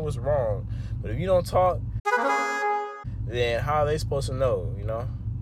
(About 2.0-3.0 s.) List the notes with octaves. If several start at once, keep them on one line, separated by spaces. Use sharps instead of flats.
G#4
B4
A#3
C#4
G#4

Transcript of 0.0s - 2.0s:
what's wrong. But if you don't talk